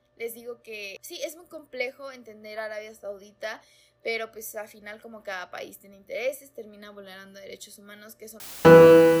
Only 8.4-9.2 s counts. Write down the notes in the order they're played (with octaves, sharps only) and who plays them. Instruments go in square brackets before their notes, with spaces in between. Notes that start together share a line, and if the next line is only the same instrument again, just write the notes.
[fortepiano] E3